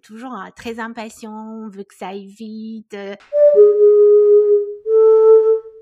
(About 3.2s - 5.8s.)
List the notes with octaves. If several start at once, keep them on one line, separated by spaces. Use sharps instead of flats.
D5
G#4
G#4
A4